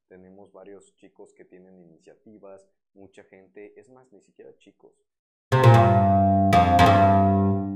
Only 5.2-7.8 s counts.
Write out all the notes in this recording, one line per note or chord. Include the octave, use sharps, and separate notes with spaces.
C3
A#2
G2
F2
F2
G2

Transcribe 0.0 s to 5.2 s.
Tenemos varios chicos que tienen iniciativas, mucha gente, es más, ni siquiera chicos,